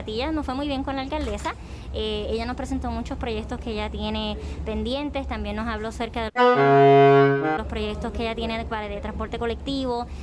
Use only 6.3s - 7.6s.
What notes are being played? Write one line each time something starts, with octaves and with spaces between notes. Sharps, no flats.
B3
C#3
D#3